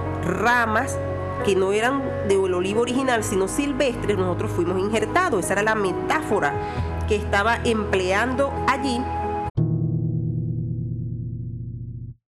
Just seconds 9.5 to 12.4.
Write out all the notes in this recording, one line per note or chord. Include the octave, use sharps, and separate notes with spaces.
F1 A#2 D#3 E3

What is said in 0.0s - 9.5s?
ramas que no eran del olivo original, sino silvestres, nosotros fuimos injertados. Esa era la metáfora que estaba empleando allí